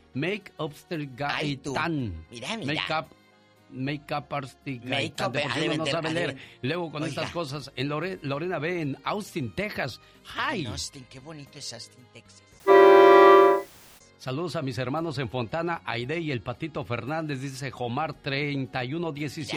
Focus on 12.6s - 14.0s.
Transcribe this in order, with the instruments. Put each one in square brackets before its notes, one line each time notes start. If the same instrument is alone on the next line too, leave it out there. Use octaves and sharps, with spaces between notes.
[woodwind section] C#3 G3 E4 F4 G4